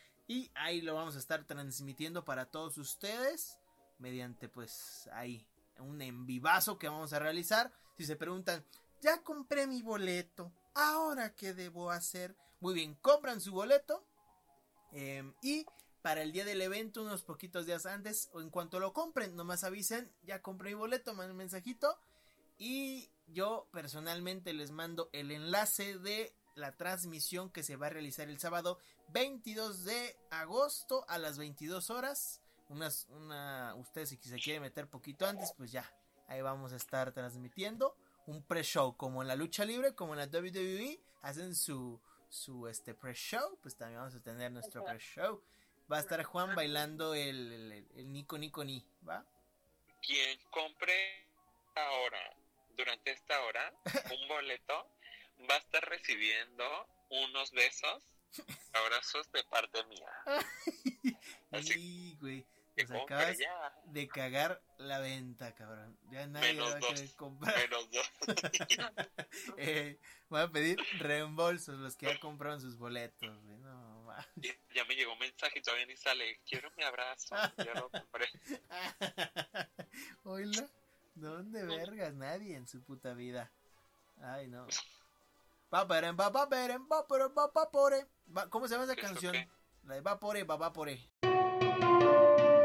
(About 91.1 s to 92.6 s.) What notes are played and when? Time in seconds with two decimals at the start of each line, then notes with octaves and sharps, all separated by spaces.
91.23 F#4
91.61 F#4
91.81 F4
92.01 D4
92.38 D4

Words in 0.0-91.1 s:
Y ahí lo vamos a estar transmitiendo para todos ustedes. Mediante pues ahí un envivazo que vamos a realizar. Si se preguntan, ya compré mi boleto. ¿Ahora qué debo hacer? Muy bien, compran su boleto. em, y para el día del evento, unos poquitos días antes, o en cuanto lo compren, nomás avisen, ya compré mi boleto, manden un mensajito. Y yo personalmente les mando el enlace de la transmisión que se va a realizar el sábado 22 de agosto a las 22 horas. Unas, una, ustedes si se quieren meter poquito antes, pues ya, ahí vamos a estar transmitiendo un pre-show, como en la lucha libre, como en la WWE, hacen su, su este pre-show, pues también vamos a tener nuestro pre-show. Va a estar Juan bailando el, el, Nico Nico Ni, ¿va? Quien compre ahora, durante esta hora, un boleto, va a estar recibiendo unos besos, abrazos de parte mía. Así Y, güey, acabas ya. de cagar la venta, cabrón. Ya nadie Menos va a dos. querer comprar. Menos dos. Eh, voy a pedir reembolsos los que ya compraron sus boletos, güey. No, Ya me llegó un mensaje y todavía ni sale. Quiero mi abrazo. Ya lo compré. Oíla, ¿dónde vergas? Nadie en su puta vida. Ay, no. Va- ¿Cómo se llama esa ¿Eso canción? La de Vapore, Vapore.